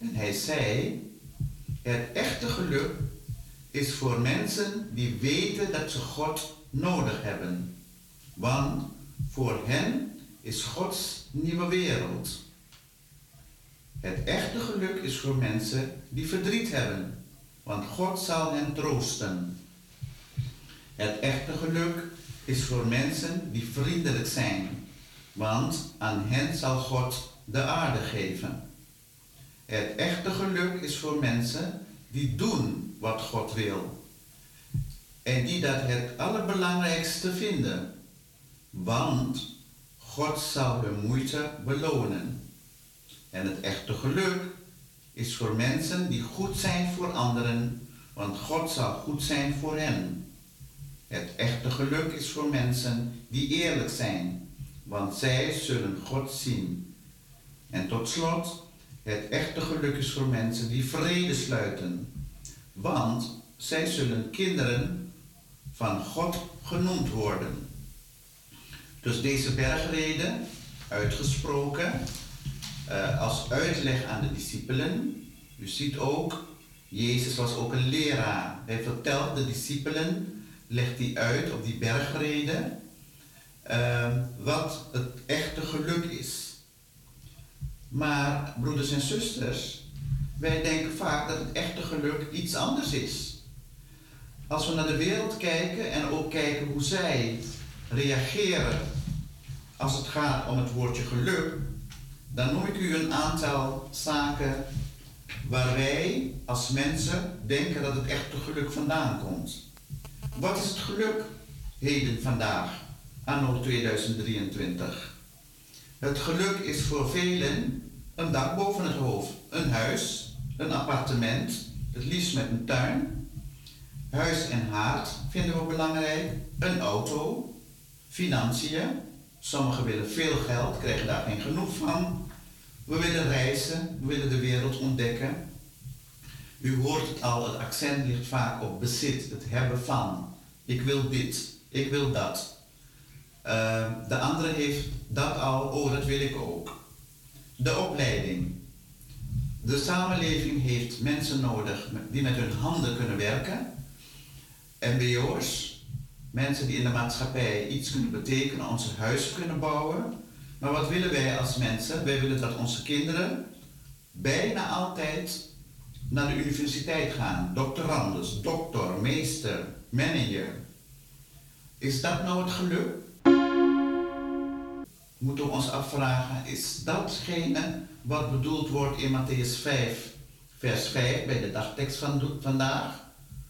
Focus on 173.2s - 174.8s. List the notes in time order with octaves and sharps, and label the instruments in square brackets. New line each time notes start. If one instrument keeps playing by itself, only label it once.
[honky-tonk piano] C#4 F4